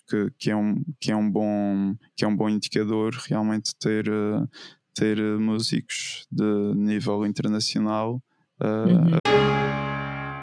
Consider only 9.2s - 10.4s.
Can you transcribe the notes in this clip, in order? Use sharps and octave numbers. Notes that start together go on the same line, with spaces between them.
C#2 C#3 G#4 D5